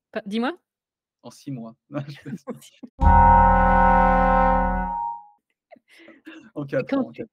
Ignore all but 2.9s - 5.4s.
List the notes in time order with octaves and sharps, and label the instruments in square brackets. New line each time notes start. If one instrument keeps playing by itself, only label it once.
[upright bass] E1 D2 [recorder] F#3 [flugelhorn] C4 [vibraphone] G#5 A#5